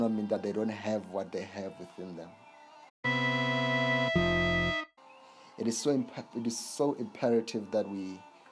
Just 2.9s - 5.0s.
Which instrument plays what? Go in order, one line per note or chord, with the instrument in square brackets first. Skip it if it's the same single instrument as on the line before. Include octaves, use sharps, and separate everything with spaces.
[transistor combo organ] C3 B3 [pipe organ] E5
[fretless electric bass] F1 F3 [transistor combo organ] D#4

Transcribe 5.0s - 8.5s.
It is so imp- it is so imperative that we